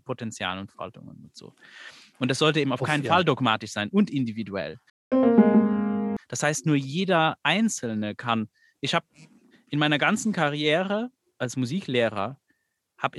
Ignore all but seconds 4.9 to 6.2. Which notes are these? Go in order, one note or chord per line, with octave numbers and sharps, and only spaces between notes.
C4
A#3
G#3
G#3